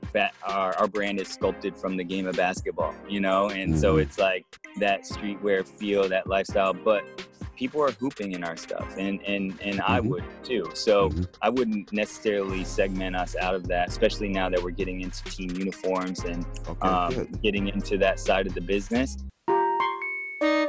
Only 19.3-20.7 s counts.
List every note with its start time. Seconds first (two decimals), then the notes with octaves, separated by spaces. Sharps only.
19.48 F4 G4 A#5
19.80 C6 C#6
20.02 C#7
20.41 D#4 D5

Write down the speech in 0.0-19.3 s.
that our, our brand is sculpted from the game of basketball, you know, and mm-hmm. so it's like that streetwear feel, that lifestyle, but people are hooping in our stuff and and and mm-hmm. I would too. So mm-hmm. I wouldn't necessarily segment us out of that, especially now that we're getting into team uniforms and okay, um, getting into that side of the business.